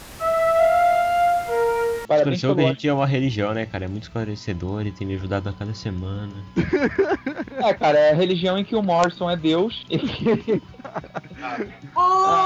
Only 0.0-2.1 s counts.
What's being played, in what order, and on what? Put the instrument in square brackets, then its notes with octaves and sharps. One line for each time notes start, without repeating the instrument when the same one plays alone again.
[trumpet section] E5
F5
A#4